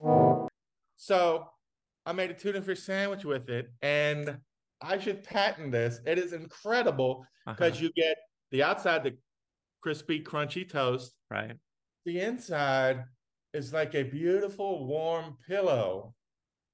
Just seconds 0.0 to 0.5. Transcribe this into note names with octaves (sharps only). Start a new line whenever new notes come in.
A2 C3 D#3 B3